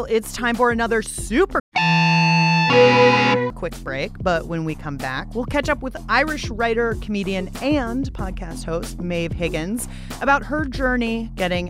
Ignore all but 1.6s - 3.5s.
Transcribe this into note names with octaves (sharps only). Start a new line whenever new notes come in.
E3 F#5 A5
B2 G#3 C#4 B4